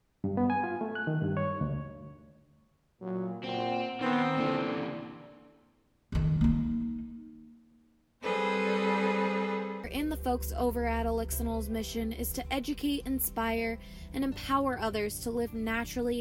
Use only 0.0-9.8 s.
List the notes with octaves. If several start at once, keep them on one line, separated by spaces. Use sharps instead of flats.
G2
B3
G#5
F4
A3
F#6
D#3
G2
C#5
D2
A#2 F#3
A#2 C4 F#5
D#3 B3 C4
A#2 D3 E3 D5
F2 D#3
A#3 D#4
G3 C4 G#4 A4 B4 C5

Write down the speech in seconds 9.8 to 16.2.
and the folks over at Elixinol's mission is to educate, inspire, and empower others to live naturally